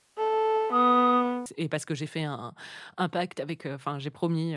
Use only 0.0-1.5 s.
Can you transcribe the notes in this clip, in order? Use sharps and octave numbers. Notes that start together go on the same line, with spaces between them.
A4
B3 D#6